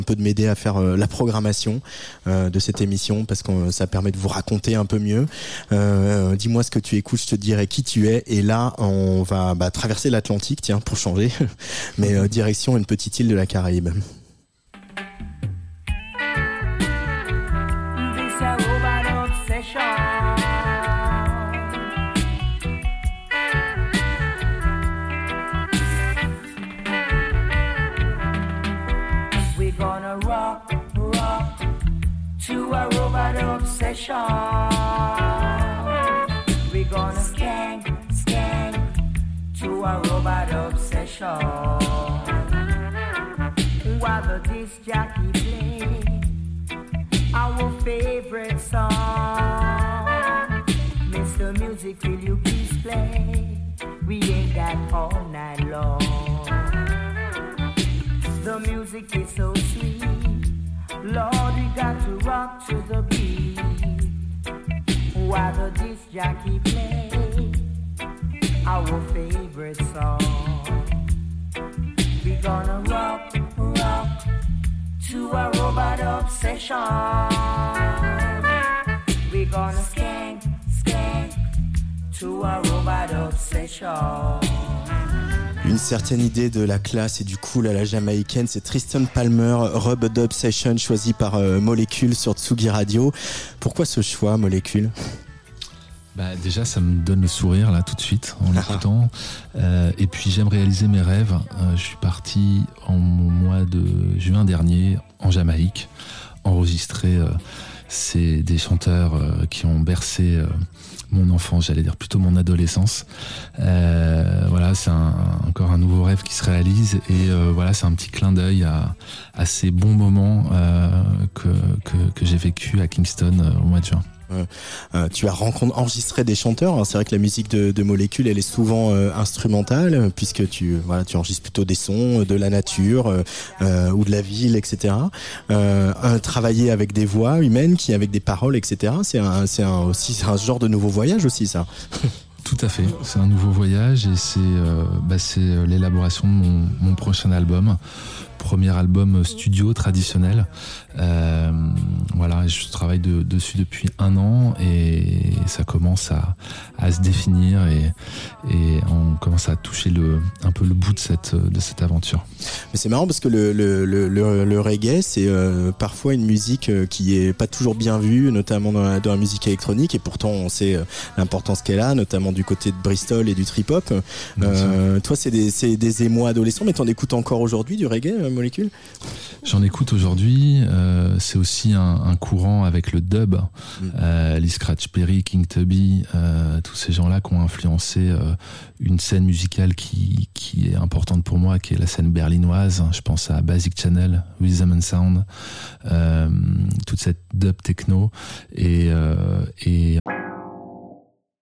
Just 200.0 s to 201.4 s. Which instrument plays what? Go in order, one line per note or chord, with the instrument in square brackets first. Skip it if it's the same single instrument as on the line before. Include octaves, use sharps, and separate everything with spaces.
[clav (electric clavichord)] B1 G2 F3 G#5